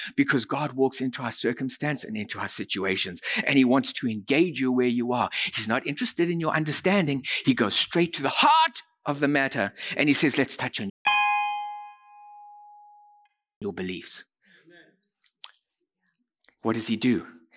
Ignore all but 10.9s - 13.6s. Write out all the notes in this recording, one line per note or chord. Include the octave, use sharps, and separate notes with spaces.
G#5 C6